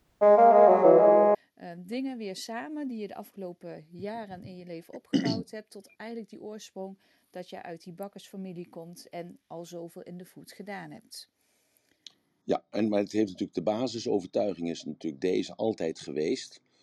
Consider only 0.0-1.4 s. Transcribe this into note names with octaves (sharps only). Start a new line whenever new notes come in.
G#3
A#3
G#3
F#3
E3
G#3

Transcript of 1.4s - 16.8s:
uh, dingen weer samen... die je de afgelopen jaren in je leven opgebouwd hebt... tot eigenlijk die oorsprong dat je uit die bakkersfamilie komt... en al zoveel in de voet gedaan hebt. Ja, en, maar het heeft natuurlijk de basisovertuiging is natuurlijk deze altijd geweest...